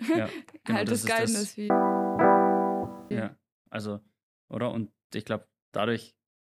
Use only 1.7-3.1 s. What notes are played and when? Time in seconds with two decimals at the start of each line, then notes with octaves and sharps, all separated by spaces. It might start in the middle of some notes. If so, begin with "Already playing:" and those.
Already playing: G3 B3 E4
2.19 G3 B3 E4